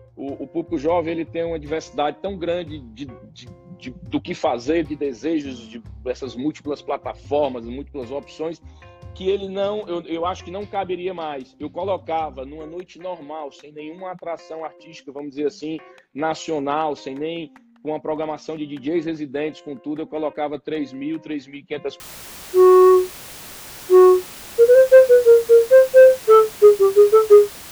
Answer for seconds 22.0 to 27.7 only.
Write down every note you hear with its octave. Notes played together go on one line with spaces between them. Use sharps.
F#4
F#4
A#4
B4
C5
C5
B4
A#4
A#4
C5
C5
A4
G#4
G4
G#4
A4
G#4